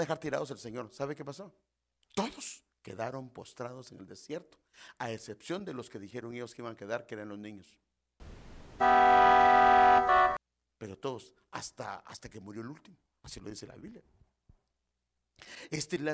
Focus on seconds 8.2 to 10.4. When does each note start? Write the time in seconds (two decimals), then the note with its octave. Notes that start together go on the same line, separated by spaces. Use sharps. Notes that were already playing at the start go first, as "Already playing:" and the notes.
8.81 B3 G4 E5
10.08 F#4 D5 E5